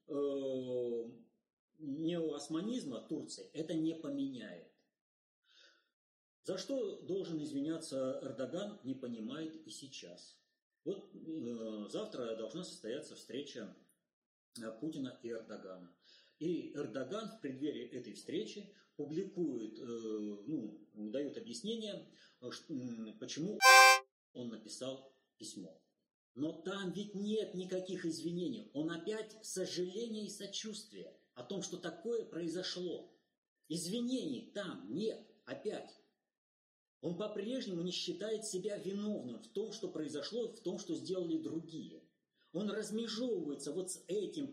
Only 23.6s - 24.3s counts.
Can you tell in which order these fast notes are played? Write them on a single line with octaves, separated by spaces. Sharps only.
G5 C5 G4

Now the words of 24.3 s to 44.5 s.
он написал письмо. Но там ведь нет никаких извинений. Он опять сожаление и сочувствие о том, что такое произошло. Извинений там нет опять. Он по-прежнему не считает себя виновным в том, что произошло, в том, что сделали другие. Он размежевывается вот с этим